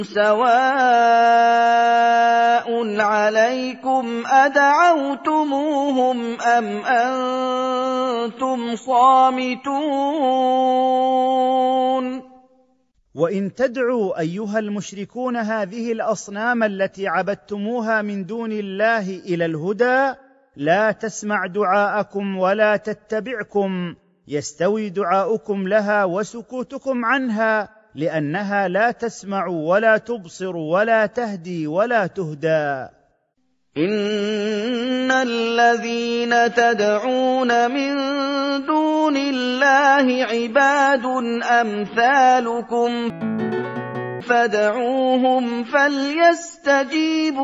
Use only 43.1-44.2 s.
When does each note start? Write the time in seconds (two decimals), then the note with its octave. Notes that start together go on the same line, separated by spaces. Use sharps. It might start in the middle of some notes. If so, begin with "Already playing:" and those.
Already playing: E3 C#4 E4
43.21 A2
43.38 B2 F#4 A4
43.52 F#4 A4
43.58 B2
43.63 A4 C#5
43.76 B2
43.95 B2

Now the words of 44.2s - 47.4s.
فادعوهم فليستجيبوا